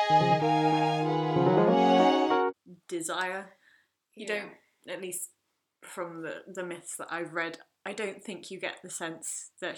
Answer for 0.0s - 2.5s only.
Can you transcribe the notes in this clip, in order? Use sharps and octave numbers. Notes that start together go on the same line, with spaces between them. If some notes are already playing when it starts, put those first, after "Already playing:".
Already playing: G#4 D#5 G#5
D#3
C#3 F3
D#3
D#3 D#4 A#4 F5 G#5
D#3
F4 G#4 B4 F#5
C#3 F3
D#3 F#3
F3 G#3
F#3 A#3 C#4 G#4 C#5 F#5
D#4 F#4
F#4 A#4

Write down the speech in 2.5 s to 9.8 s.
desire. You Yeah. don't, at least from the, the myths that I've read, I don't think you get the sense that